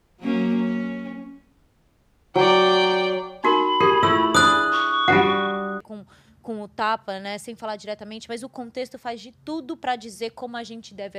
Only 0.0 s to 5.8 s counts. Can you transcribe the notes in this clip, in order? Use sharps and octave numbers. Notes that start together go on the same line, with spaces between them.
F#3 A#3 C#4
C#4
F#3 D5 G5
D#4 F#4 A#4 B5
G4 G#4 A#4
A3 E4 F4 E6
D4 G#4 D#6 F#6
C#6
G3 D4 F#4 F#5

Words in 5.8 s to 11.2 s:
com, com o tapa, né? Sem falar diretamente, mas o contexto faz de tudo para dizer como a gente deve